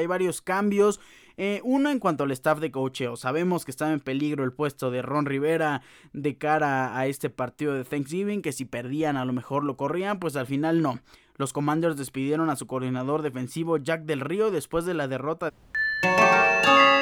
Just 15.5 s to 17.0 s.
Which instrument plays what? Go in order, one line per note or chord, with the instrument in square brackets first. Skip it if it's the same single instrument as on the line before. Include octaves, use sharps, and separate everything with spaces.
[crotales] A6
[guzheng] F#3 [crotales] E7
[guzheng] A3 G4 [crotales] E7
[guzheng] A#4
[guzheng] C#4 A5 [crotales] D#6 G#6 F7
[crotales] B6 C7